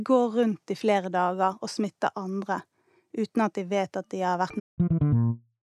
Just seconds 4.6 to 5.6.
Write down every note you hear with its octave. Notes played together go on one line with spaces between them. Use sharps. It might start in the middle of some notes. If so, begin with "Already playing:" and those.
F3
E3
D3
A#2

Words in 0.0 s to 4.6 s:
går rundt i flere dager og smitter andre. Uten at de vet at de har vært